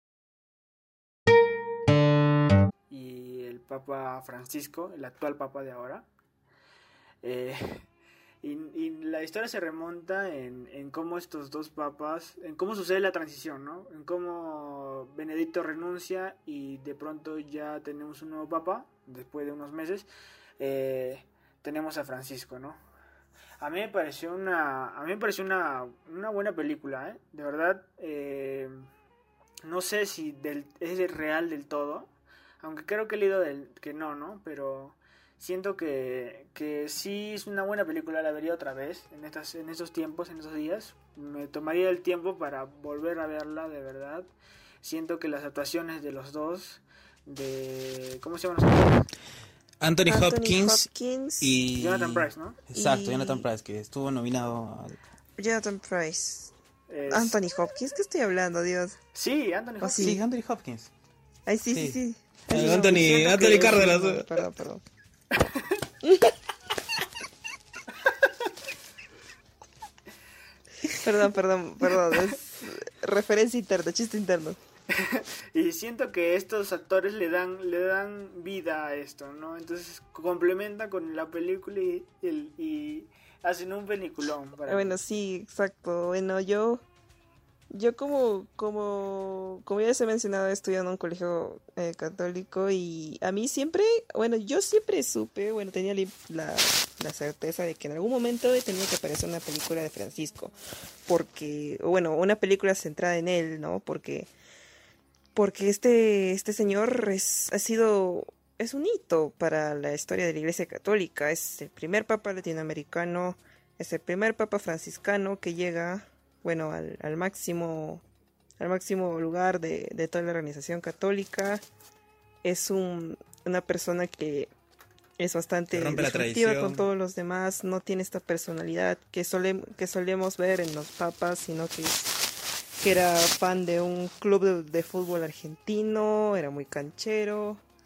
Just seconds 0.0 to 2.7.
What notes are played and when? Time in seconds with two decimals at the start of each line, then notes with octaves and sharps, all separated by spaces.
1.27 A#4
1.88 D3
2.49 G2